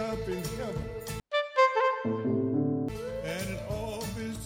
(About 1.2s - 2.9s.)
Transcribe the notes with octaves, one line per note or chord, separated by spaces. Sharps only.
D5
C5
A4
C5
A2
C3
A2
D3